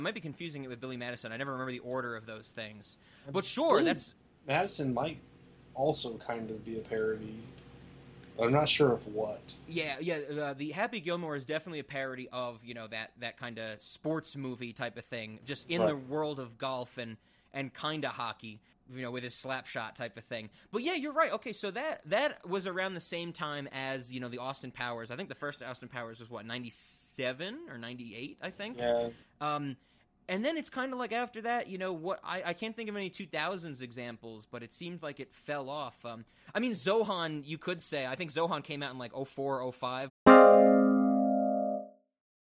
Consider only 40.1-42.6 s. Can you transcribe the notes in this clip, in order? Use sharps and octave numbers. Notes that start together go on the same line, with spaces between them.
G#3 C4 D5 D#5 F5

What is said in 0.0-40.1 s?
I might be confusing it with Billy Madison. I never remember the order of those things. But sure, Billy that's Madison might also kind of be a parody, but I'm not sure of what. yeah, yeah. Uh, the Happy Gilmore is definitely a parody of you know that that kind of sports movie type of thing, just in Right. the world of golf and and kind of hockey, you know, with his slap shot type of thing. But yeah, you're right. Okay, so that that was around the same time as you know the Austin Powers. I think the first Austin Powers was what ninety seven or ninety eight. I think. Yeah. Um, and then it's kind of like after that, you know, what I, I can't think of any 2000s examples, but it seemed like it fell off. Um, I mean, Zohan, you could say, I think Zohan came out in like 04, 05,